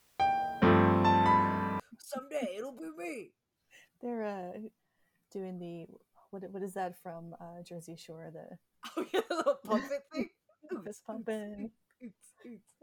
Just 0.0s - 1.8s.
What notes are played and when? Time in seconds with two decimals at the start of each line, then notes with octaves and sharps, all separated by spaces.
0.20 G5
0.62 G2 F3 A3 C4
1.04 A5
1.26 B5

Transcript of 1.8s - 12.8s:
someday it'll be me. They're uh, doing the what? What is that from uh, Jersey Shore? The oh yeah, the little pump it thing. Fist pumping.